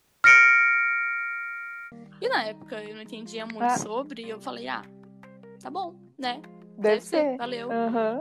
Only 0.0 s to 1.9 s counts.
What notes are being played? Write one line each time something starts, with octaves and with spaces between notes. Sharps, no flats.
F6 A#6 C#7 D7